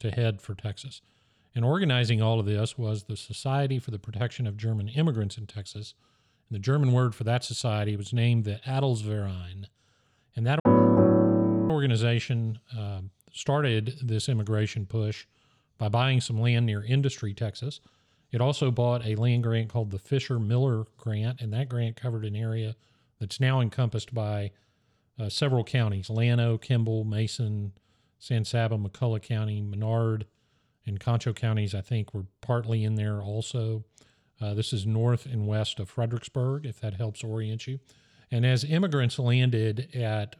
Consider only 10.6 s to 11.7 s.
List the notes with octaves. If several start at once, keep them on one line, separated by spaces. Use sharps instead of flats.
A2 F#3 B3 D4
A2 F#3 B3 D4